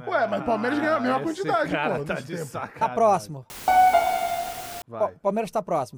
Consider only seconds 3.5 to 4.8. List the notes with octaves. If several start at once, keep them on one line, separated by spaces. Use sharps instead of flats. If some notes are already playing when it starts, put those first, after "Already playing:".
F#5
F5